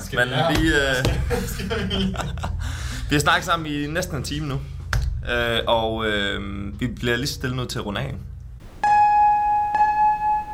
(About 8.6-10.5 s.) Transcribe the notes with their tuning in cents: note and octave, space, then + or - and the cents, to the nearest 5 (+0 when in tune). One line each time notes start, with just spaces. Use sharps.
G#5 +10
G#5 +35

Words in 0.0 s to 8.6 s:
Skal Men vi, øh, vi har snakket sammen i næsten en time nu. Øh, og øh, vi bliver lige stille nødt til at runde af.